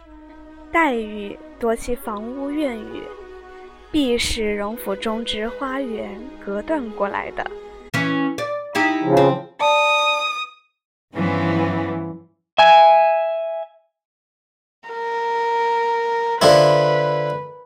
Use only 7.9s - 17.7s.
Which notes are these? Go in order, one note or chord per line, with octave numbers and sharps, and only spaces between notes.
E3 C#4
D5
D#4 E4 G4
C#3 F3
C4
D5 A5 D#6
G2 E3 F3 B3 C#4
E5 G#5
A#4
D3 F3 E4 B4